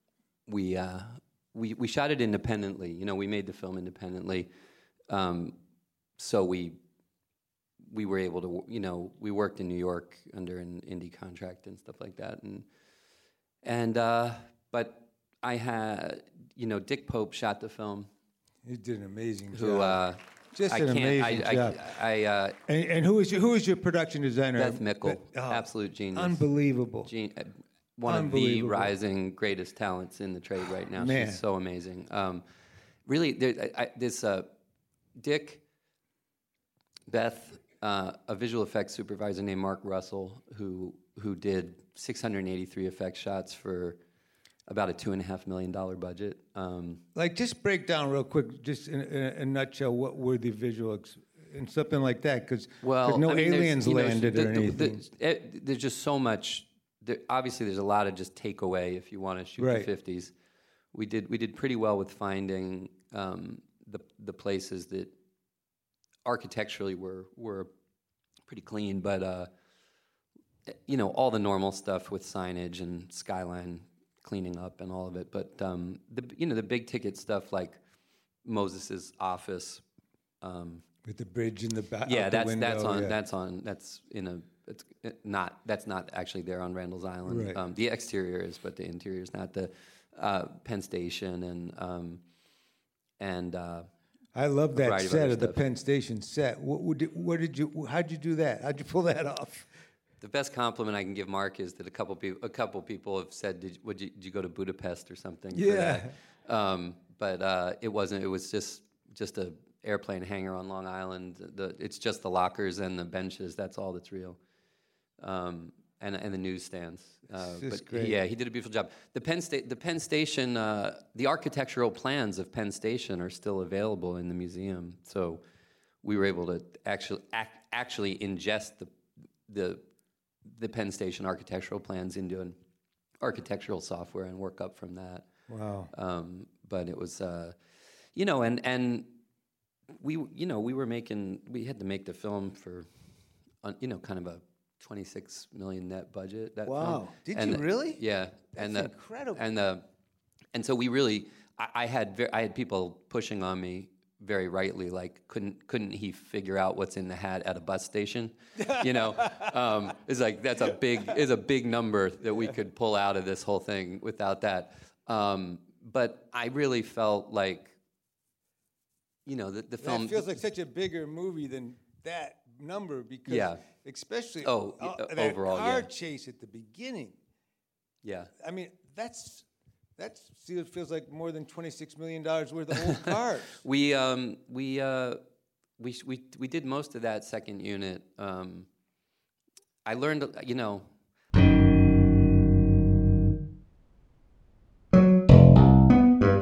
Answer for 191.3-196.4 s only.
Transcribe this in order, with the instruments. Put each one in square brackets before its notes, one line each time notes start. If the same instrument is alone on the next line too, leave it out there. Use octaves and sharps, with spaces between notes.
[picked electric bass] G1 F#2 D#3
[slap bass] F#3
F1
C2
B3
G2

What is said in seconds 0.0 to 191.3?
we uh, we we shot it independently. You know, we made the film independently, um, so we we were able to. You know, we worked in New York under an indie contract and stuff like that, and and uh, but I had you know Dick Pope shot the film. He did an amazing Who job. Just I an amazing I, job. I, I, uh, and, and who is your, who is your production designer? Beth Mickle, Oh, absolute genius. Unbelievable. Gen- uh, one of the rising greatest talents in the trade right now. Man. She's so amazing. Um, really, there, I, this uh, Dick, Beth, uh, a visual effects supervisor named Mark Russell, who who did 683 effect shots for about a two and a half million dollar budget. Um, Like, just break down real quick, just in, in, a, nutshell, what were the visual ex- and something like that? Because Well, no I mean, aliens you know, landed the- or anything. the- it- there's just so much. There, obviously, there's a lot of just takeaway if you want to shoot Right. the 50s. We did we did pretty well with finding um, the the places that architecturally were were pretty clean, but uh, you know all the normal stuff with signage and skyline cleaning up and all of it. But um, the you know the big ticket stuff like Moses's office. Um, With the bridge in the back. yeah, that's window, that's on yeah. that's on that's in a it's not that's not actually there on Randall's Island. Right. Um, the exterior is, but the interior is not. The uh, Penn Station and um, and uh, I love that variety of set of the. Penn Station set. What, would you- what did you? How'd you do that? How'd you pull that off? The best compliment I can give Mark is that a couple people a couple people have said, "Did, would you, did you go to Budapest or something?" Yeah. Um, but uh, it wasn't. It was just just a airplane hangar on Long Island. The, it's just the lockers and the benches. That's all that's real. um, and and the newsstands. Uh, but great. yeah, he did a beautiful job. The Penn State, the Penn Station, uh, the architectural plans of Penn Station are still available in the museum. So we were able to actually ac- actually ingest the the the Penn Station architectural plans into an architectural software and work up from that. Wow. Um, but it was, uh, you know, and and we, you know, we were making, we had to make the film for, you know, kind of a 26 million net budget. That Wow. film. Did And you the- really? Yeah, and the, incredible. And the, and so we really, I, I had, ver- I had people pushing on me very rightly, like couldn't couldn't he figure out what's in the hat at a bus station? You know, um, it's like that's a big is a big number that we could pull out of this whole thing without that. Um, but I really felt like, you know, the, the film feels like such a bigger movie than that number because, Yeah. especially Oh, uh, overall, car yeah. chase at the beginning. yeah. I mean, that's that feels feels like more than twenty six million dollars worth of old cars. We um, we uh, we we we did most of that second unit. Um, I learned, you know,